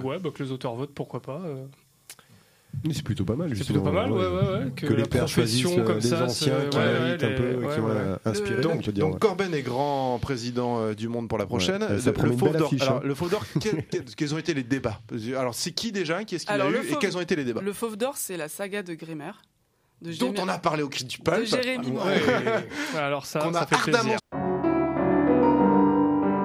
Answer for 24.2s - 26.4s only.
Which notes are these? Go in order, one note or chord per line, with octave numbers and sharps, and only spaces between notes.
D2 C#3 F#3 F#4
E4
D2 C#3 F#3 D4
D4
B3
A#4
G2 D3 G3
D3 G3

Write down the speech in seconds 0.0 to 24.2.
ouais, bah, que les auteurs votent, pourquoi pas. euh. Mais C'est plutôt pas mal. C'est plutôt pas mal, ouais, ouais, ouais, Que, que les pères choisissent euh, comme des ça, anciens qui ouais, méritent un peu, qui ont ouais, euh, inspiré, Le- Donc, donc ouais. Corben est grand président euh, du monde pour la prochaine. Ouais, ça le, promet le d'Or. hein. le Fauve d'Or, quel- quel- quels ont été les débats? Alors, c'est qui déjà? Qui est-ce qu'il a eu Et quels ont été les débats? Le Fauve d'or, c'est la saga de Grimer. De Dont on a parlé au cri du de pulp. Jérémy Ouais. Morin. Ouais, Alors ça, Qu'on ça a fait ardemment plaisir.